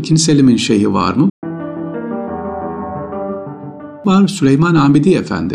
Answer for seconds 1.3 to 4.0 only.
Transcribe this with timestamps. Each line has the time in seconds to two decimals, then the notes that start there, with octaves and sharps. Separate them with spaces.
1.43 E3
1.60 D4
1.77 E3
1.94 A#3
2.11 G3
2.27 E2
2.45 G3
2.61 E2
2.78 G2
2.95 D3
3.12 G3
3.29 G3
3.46 D3
3.63 D3
3.80 D4